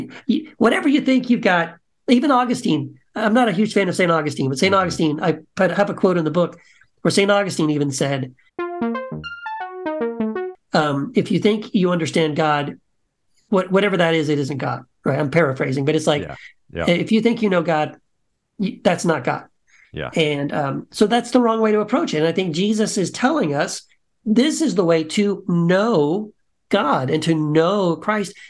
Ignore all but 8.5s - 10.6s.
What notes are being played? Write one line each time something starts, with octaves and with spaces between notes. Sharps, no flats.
F4
A#3
C5
D#2
F6
A5
F#4
D#4
A#3
A3
F#4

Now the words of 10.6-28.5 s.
um, "If you think you understand God, what, whatever that is, it isn't God." Right? I'm paraphrasing, but it's like yeah. Yeah. if you think you know God, that's not God. Yeah. And um, so that's the wrong way to approach it. And I think Jesus is telling us this is the way to know God and to know Christ.